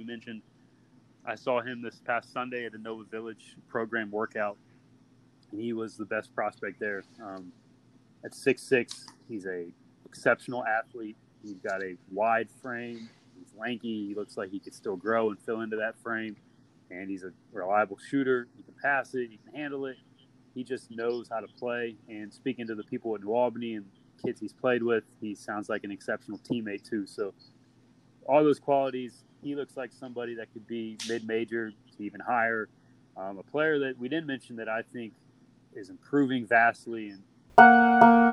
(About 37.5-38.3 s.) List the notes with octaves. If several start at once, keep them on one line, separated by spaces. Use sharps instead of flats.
A#3 F#5
A#3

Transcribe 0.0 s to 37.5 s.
mentioned I saw him this past Sunday at a Nova Village program workout, and he was the best prospect there. Um, at six six, he's a exceptional athlete. He's got a wide frame. Lanky. He looks like he could still grow and fill into that frame. And he's a reliable shooter. He can pass it. He can handle it. He just knows how to play. And speaking to the people at New Albany and kids he's played with, he sounds like an exceptional teammate too. So all those qualities he looks like somebody that could be mid-major to even higher. Um, a player that we didn't mention that I think is improving vastly and